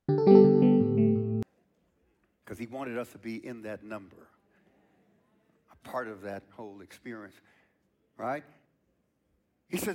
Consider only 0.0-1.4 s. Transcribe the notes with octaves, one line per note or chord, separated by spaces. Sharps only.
D3 G4
A4
G3 B3 G4 A4
D3 G4
G3 B3
A2
A3
A2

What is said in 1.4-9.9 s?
Because he wanted us to be in that number, a part of that whole experience, right? He says,